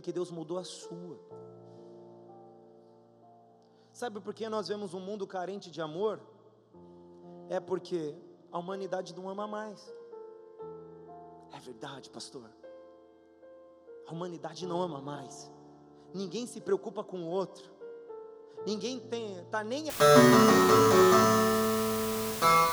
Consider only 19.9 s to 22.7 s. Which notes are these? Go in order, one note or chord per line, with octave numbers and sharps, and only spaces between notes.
D3
B2
A2
F#2
A2
F#2
A2
E3